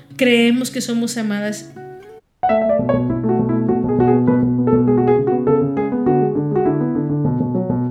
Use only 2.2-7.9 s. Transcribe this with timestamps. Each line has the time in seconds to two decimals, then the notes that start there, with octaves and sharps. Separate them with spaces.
2.43 F#5
2.49 A3 E5
2.61 E5
2.65 A3 D5
2.79 B2
2.89 C#5
2.94 B2
3.10 B2 E4
3.23 A3
3.29 F#4
3.39 B2
3.49 E4
3.53 A3
3.69 B2 F#4
3.84 B2 G#4
3.99 B2 F#4
4.08 G#4
4.13 B3
4.27 B2 B4
4.43 B2
4.58 B3
4.67 A4
4.73 B2
4.87 G#3 G#4
4.98 F#4
5.02 G#3
5.07 G#4
5.17 C#3
5.27 F#4
5.32 B3
5.47 C#3 A4
5.61 C#3
5.76 G#3 G#4
5.92 B3
6.06 D3 F#4
6.21 G#3
6.35 D3
6.51 G#3 F#4
6.65 D3 E4
6.81 B3
6.95 D3
7.09 D3
7.25 B2
7.40 B2
7.55 F#3
7.70 B2